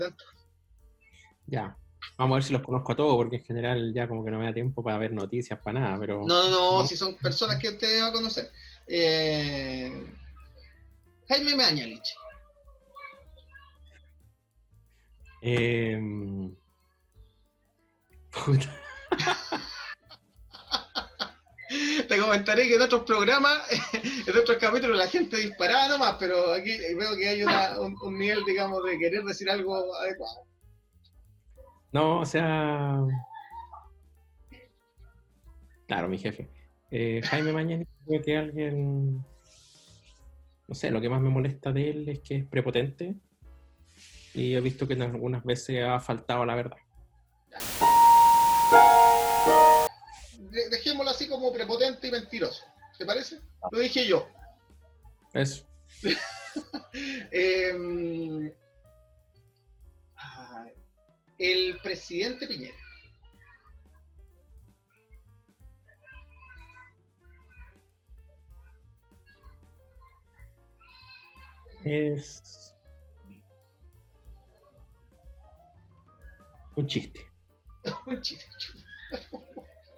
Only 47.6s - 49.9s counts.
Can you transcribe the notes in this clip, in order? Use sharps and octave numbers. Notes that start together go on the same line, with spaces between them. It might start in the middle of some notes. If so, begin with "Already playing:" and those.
A#5 B5
A#4 F5 F#5 G#5
A#4 D5 D#5